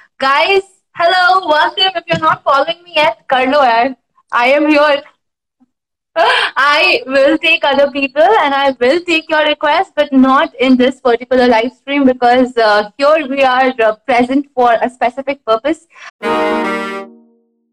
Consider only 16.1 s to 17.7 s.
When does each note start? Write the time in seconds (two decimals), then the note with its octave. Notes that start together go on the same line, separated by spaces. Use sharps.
16.23 G#3 A#3 D#4 F#4 A#4
16.63 G3